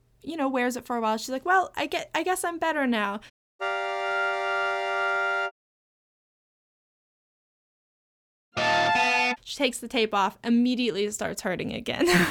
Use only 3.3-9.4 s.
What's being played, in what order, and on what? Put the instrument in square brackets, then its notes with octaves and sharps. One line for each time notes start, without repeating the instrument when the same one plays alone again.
[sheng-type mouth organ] G4 D5 F5 A#5 F6
[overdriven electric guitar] A#2 D#4 [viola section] F5 A5
[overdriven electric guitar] B3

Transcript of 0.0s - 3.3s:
you know, wears it for a while. She's like, well, I get, I guess I'm better now.